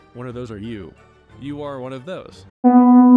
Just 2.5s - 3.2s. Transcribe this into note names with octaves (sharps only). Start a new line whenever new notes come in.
B3